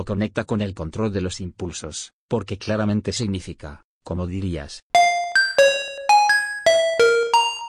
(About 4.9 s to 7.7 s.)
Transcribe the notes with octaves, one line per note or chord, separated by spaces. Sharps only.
F5
G6
C#5
G#5
G#6
E5
A#4
A#5